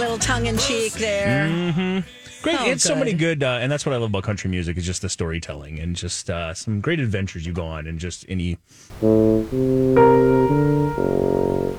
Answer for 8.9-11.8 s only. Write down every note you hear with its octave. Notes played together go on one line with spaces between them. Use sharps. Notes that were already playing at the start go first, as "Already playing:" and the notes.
A2
C3
A#4
D3
F#1